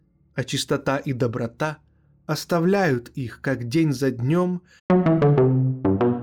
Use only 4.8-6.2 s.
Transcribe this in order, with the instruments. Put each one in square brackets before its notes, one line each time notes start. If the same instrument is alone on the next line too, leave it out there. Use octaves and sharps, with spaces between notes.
[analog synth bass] F#3
E3
D3
C3
G2
B2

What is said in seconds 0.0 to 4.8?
а чистота и доброта оставляют их, как день за днем